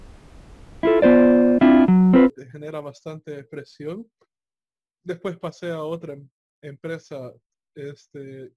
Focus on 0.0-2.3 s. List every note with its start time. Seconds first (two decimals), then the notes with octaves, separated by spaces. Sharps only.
0.83 E4 F4 A4
1.02 B3 F4 C5 D5
1.61 C4 D4 E4 F4
1.88 F#3
2.13 C4 F4 B4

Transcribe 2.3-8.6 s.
te genera bastante presión después pasé a otra em, empresa, este,